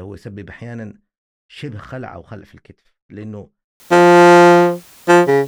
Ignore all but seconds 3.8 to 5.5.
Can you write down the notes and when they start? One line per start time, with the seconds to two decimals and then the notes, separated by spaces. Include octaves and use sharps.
3.91 F3
5.08 F3
5.27 C#3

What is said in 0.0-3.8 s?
هو يسبب أحيانا شبه خلع أو خلع في الكتف لأنه